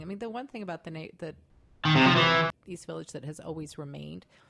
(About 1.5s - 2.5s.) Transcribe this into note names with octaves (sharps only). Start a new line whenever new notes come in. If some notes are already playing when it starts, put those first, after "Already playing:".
D#3
C3
F3
E3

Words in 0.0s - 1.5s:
I mean, the one thing about the na- the